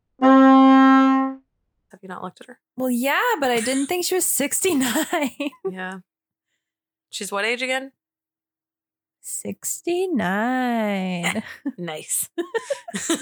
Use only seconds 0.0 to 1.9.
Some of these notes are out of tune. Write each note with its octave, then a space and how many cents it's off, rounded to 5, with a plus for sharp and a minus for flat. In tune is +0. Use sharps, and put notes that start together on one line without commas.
C4 +30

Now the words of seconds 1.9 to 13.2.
Have you not looked at her? Well, yeah, but I didn't think she was 69. yeah. She's what age again? 69. nice